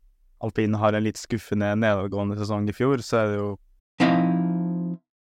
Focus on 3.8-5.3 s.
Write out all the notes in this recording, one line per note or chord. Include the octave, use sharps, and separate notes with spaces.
F3 C4 D#4 E4 E5 F5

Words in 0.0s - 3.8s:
alpin har en litt skuffende nedadgående sesong i fjor, så er det jo